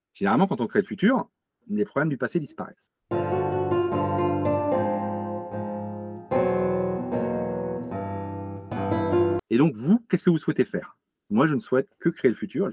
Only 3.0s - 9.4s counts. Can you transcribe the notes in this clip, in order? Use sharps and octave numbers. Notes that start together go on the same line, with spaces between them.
G2 D3 F3 F4
F#4
F#4
F4
G2 D3 F3 F4
F4
D4
G#2 F3 C4
G#2 F3
E2 B2 F#3 C4
E2 B2 F#3 A#3
G2 E3
G2 E3 B3
E4
F4